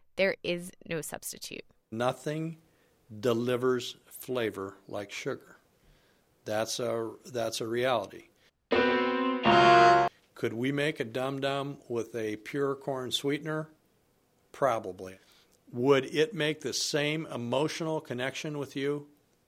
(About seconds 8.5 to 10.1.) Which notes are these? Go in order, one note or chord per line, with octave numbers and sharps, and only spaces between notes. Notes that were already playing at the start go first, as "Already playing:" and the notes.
B3 C4 F#4
C#2 F#3 F4 A#4 C#5 A#5